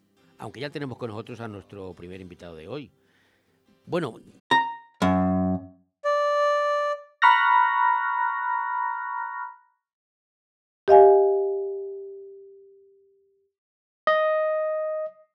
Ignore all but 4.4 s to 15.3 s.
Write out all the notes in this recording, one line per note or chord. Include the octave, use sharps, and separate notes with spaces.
A#5
F#2
D5
A#5 B5 C#6 F6 F#6 A#6
G4 D#5 F5 G#5
D#5